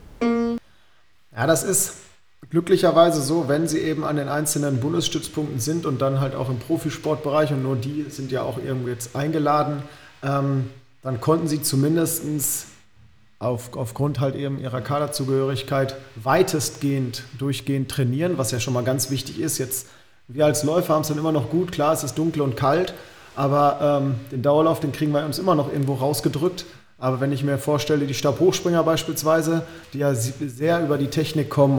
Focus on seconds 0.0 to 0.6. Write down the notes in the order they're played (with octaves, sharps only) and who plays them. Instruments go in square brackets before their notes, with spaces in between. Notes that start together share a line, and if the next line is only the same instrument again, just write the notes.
[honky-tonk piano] A#3